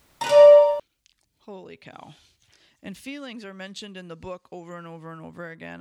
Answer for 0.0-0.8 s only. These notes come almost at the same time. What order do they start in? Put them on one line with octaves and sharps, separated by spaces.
A#5 B4 A#4 D5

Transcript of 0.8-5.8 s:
Holy cow. And feelings are mentioned in the book over and over and over again.